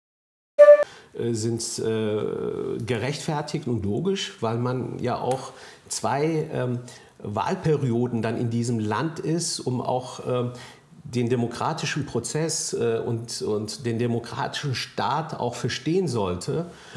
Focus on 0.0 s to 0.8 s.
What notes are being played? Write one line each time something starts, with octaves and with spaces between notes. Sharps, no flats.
D5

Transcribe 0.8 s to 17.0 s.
sind gerechtfertigt und logisch, weil man ja auch zwei ähm, Wahlperioden dann in diesem Land ist, um auch den demokratischen Prozess äh, und, und den demokratischen Staat auch verstehen sollte